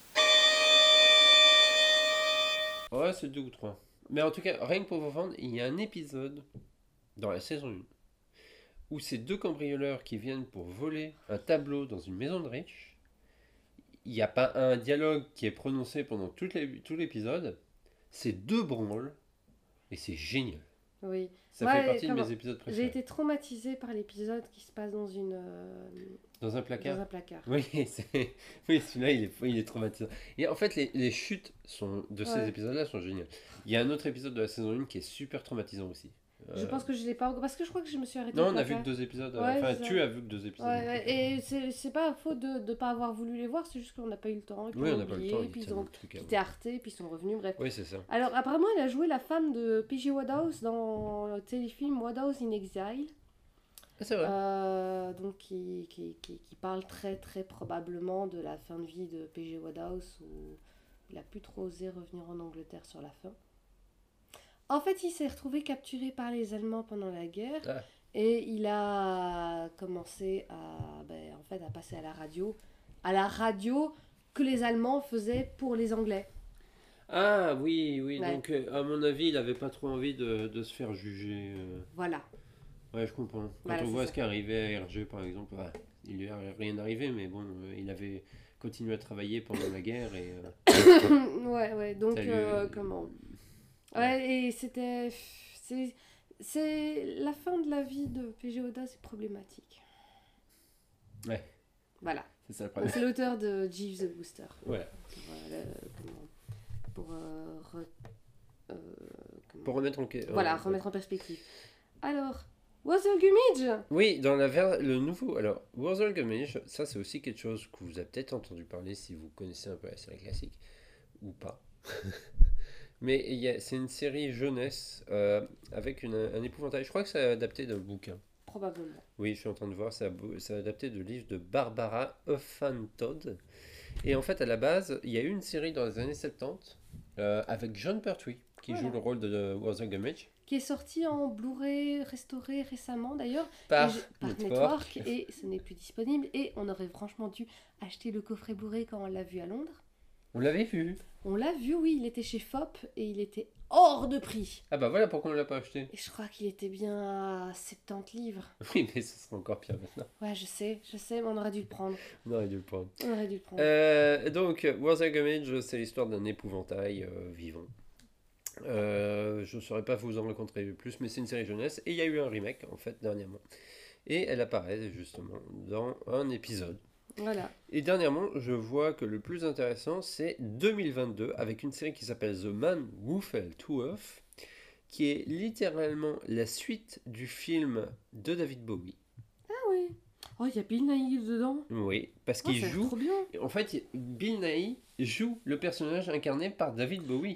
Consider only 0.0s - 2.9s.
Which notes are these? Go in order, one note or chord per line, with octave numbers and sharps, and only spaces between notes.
D#5 D6